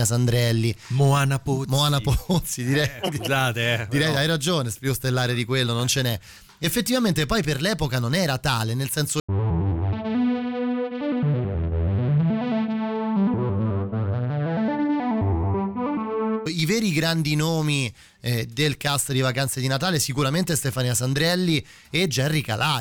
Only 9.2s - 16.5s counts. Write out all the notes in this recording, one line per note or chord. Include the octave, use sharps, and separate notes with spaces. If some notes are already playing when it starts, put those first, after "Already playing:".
G2
A2
E2
G2
E2
G2
A3
A3
B3
B3
D4
B3
D3
B2
G2
E2
E2
G2
B2
D3
E3
A3
B3
A3
A3
G3
B3
A2
B2
G2
A2
G2
A2
G2
B2
D3
E3
A3
D4
D4
D4
B3
A3
G2
E2
G2
G3
B3
D4
A3